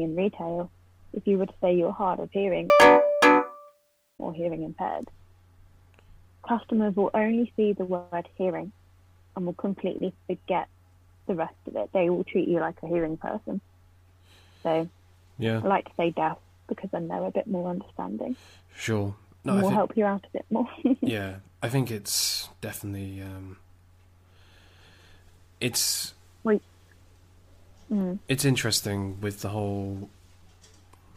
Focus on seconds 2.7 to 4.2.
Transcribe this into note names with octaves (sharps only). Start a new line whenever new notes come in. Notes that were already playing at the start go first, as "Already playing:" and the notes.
Already playing: D5
F#3 B3 D4
F#3 B3 D4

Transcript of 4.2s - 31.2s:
or hearing impaired, customers will only see the word hearing and will completely forget the rest of it. They will treat you like a hearing person. So yeah. I like to say deaf because then they're a bit more understanding Sure. No, will think, help you out a bit more. yeah, I think it's definitely um, it's mm, it's interesting with the whole